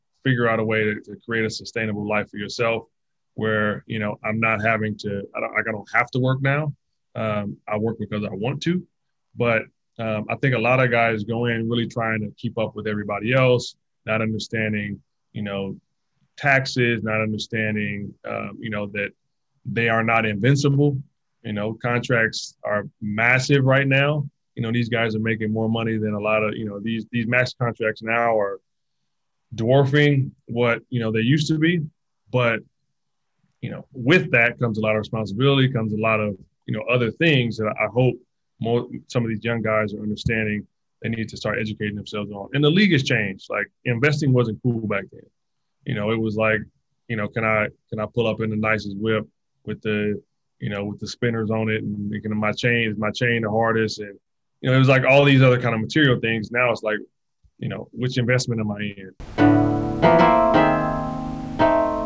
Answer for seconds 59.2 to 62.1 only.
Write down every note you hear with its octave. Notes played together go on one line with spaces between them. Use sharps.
A2 D3 B3
E3 F3 A#3 B3
A3 A#3 C4 E4
D#3 C4 G#4 E5
A3 C4 D#4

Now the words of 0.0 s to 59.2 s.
figure out a way to, to create a sustainable life for yourself where you know i'm not having to i don't, I don't have to work now. Um, i work because i want to. But um, i think a lot of guys go in really trying to keep up with everybody else not understanding you know taxes not understanding um, you know that they are not invincible you know contracts are massive right now. You know these guys are making more money than a lot of you know these these max contracts now are dwarfing what you know they used to be. But you know with that comes a lot of responsibility comes a lot of you know other things that i hope more some of these young guys are understanding they need to start educating themselves on. And the league has changed. Like investing wasn't cool back then. You know it was like you know can i can i pull up in the nicest whip with the you know with the spinners on it and thinking my chain is my chain the hardest and you know, it was like all these other kind of material things. Now it's like, you know, which investment am I in?